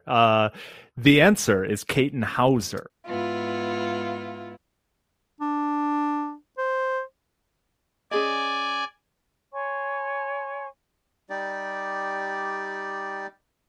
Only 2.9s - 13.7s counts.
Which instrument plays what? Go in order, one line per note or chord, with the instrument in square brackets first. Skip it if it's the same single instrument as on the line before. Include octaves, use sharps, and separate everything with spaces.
[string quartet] G#2 B3 E4 [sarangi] F4
[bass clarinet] D4
C5
[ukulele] C#4 G#4 D#5 [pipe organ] D5 G#5
[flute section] C#5 G#5 C6 C#6
[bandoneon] G3 D#4 G4 D5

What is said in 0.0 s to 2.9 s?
Uh, the answer is Katin Houser.